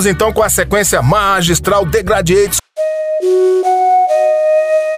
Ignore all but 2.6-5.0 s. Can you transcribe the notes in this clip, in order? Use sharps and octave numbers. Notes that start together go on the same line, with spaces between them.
D#5
F#4
F#5
D#5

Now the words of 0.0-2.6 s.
então com a sequência magistral The Gladiators